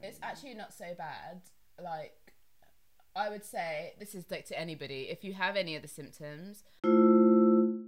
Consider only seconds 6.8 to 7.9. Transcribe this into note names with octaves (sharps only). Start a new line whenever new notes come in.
A3 E4 F4 C5 E6